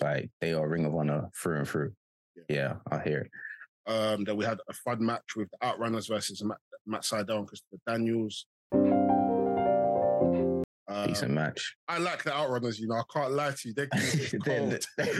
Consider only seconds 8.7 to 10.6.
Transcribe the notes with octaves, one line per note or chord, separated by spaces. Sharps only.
G2 G3 C4 D5
F5
G5
F5
A#4
G4
F5
F5
D5
F5
C5
D5
F2 F3 C4 C5
G4